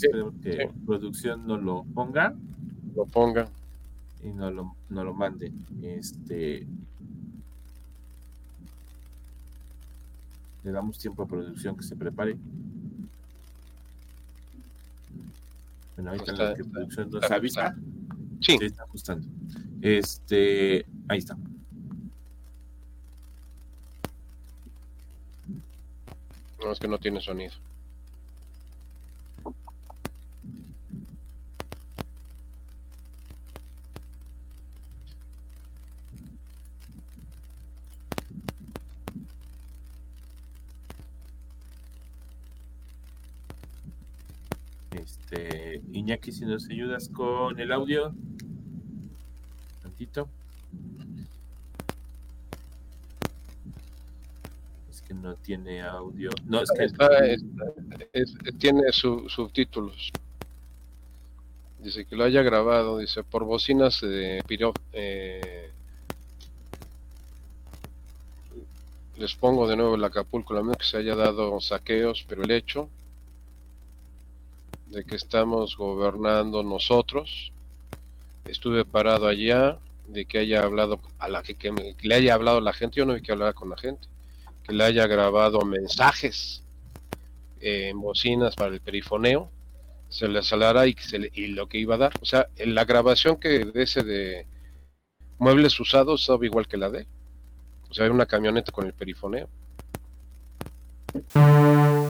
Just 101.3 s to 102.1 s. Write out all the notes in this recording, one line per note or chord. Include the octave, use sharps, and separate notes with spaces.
D3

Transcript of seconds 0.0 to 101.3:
espero que producción no lo ponga. Lo ponga. Y no lo, no lo mande. Este le damos tiempo a producción que se prepare. Bueno, ahí está, la producción nos avisa. Sí. Se está ajustando. Este, ahí está. Es que no tiene sonido. Este, Iñaki, si nos ayudas con el audio. Tantito. Es que no tiene audio. No, es que tiene subtítulos. Dice que lo haya grabado, dice, por bocinas de piro, eh, les pongo de nuevo el Acapulco, la menos que se haya dado saqueos, pero el hecho de que estamos gobernando nosotros. Estuve parado allá, de que haya hablado a la que, le haya hablado a la gente, yo no vi que hablar con la gente, que le haya grabado mensajes en bocinas para el perifoneo, se le salará y, y lo que iba a dar. O sea, en la grabación que de ese de muebles usados sabe igual que la de O sea, una camioneta con el perifoneo.